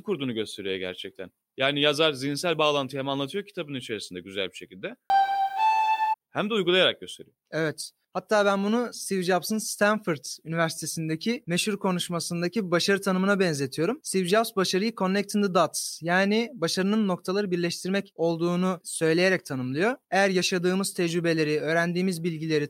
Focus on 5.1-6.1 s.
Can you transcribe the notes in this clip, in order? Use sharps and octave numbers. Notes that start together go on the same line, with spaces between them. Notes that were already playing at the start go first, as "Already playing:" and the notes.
Already playing: G5
A5